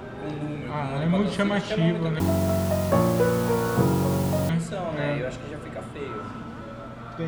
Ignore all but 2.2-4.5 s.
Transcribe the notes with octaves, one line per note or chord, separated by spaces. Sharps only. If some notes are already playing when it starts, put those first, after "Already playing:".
Already playing: F#1 F#2 C#3 E3
E5
E5
D#5
A#1 A#2 C#5
B4
A#4
F#1 F#2 C#3 E3 A#4
C#5
D#5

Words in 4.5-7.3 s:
atenção, né? É. Eu acho que já fica feio. Tem.